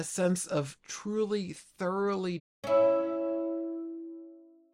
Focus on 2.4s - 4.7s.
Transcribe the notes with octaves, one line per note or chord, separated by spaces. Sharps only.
C#4 E4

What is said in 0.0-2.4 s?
sense of truly, thoroughly